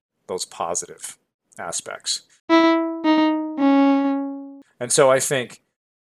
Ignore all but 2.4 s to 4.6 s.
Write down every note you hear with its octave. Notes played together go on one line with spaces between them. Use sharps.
E4
D#4
C#4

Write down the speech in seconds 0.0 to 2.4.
those positive aspects.